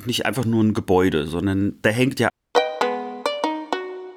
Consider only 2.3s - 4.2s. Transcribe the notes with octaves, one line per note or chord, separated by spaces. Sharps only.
B4 D#5 G5
G#3 B3
D5
D#4
F#4